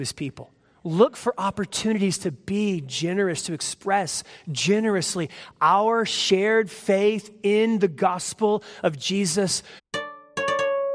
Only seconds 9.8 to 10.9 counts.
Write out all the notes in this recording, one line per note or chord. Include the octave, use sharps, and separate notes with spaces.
D5
C#5
D5
C#5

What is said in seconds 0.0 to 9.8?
his people. Look for opportunities to be generous, to express generously our shared faith in the gospel of Jesus